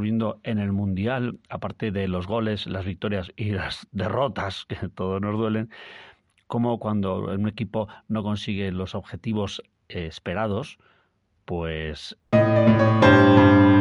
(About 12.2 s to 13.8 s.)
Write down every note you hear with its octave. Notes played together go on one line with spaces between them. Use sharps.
A2 D#5
D5
A2
C#5
G2 C5
G2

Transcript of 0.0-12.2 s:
viendo en el Mundial, aparte de los goles, las victorias y las derrotas, que todos nos duelen, como cuando un equipo no consigue los objetivos eh, esperados, pues